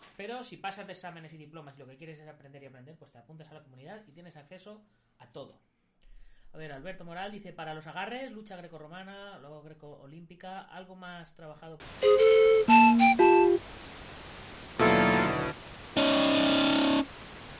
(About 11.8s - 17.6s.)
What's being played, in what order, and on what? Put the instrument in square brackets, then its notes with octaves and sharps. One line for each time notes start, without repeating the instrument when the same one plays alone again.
[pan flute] G#4 [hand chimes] C5
[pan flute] A4
[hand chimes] A#3 [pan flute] A5
[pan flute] G5
[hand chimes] F4 G4 [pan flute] A5
[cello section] D#2 D3 F#3 [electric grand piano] B2 E4 [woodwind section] A#3 F4 A4
[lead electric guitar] C#4 D#4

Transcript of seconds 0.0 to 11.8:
pero si pasas de exámenes y diplomas y lo que quieres es aprender y aprender, pues te apuntas a la comunidad y tienes acceso a todo. A ver, Alberto Moral dice, para los agarres, lucha grecorromana, luego greco-olímpica, algo más trabajado